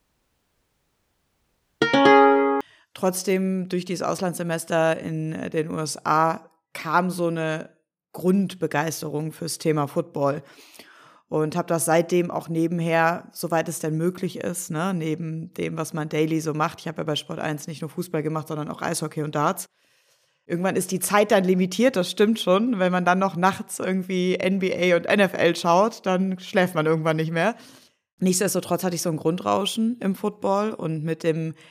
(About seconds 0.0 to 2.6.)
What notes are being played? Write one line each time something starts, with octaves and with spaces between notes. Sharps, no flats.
A#4
C#4
G#4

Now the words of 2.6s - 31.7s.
Trotzdem, durch dieses Auslandssemester in den USA kam so eine Grundbegeisterung fürs Thema Football und habe das seitdem auch nebenher, soweit es denn möglich ist, ne, neben dem, was man daily so macht. Ich habe ja bei Sport 1 nicht nur Fußball gemacht, sondern auch Eishockey und Darts. Irgendwann ist die Zeit dann limitiert, das stimmt schon. Wenn man dann noch nachts irgendwie NBA und NFL schaut, dann schläft man irgendwann nicht mehr. Nichtsdestotrotz hatte ich so ein Grundrauschen im Football und mit dem